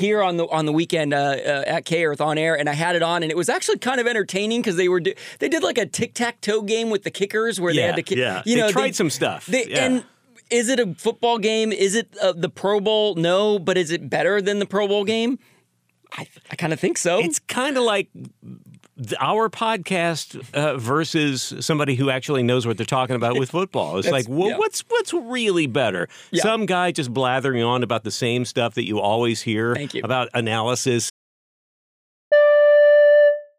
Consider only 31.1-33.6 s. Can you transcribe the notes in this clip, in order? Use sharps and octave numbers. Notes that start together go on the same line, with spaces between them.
D5